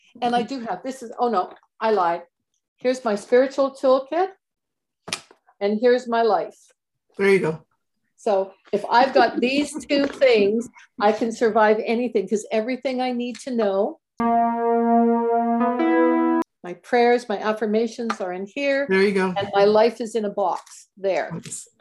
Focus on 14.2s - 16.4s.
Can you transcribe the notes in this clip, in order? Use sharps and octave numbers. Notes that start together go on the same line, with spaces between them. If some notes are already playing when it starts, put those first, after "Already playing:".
Already playing: A#3
B3
E4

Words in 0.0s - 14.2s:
and I do have this is oh no, I lied. Here's my spiritual toolkit, and here's my life. There you go. So if I've got these two things, I can survive anything because everything I need to know,